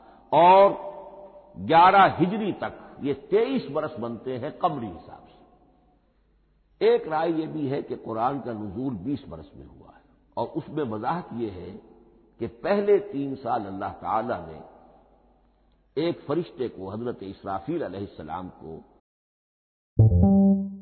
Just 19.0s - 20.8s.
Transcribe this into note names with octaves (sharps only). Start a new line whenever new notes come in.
A2
F2
G3